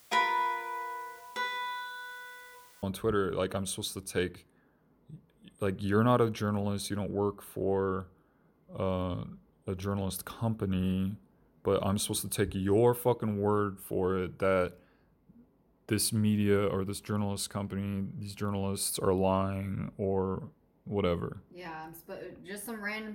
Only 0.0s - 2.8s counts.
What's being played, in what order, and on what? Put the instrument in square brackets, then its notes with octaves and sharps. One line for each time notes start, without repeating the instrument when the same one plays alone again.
[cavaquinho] F4 A#4 B4 B5
B4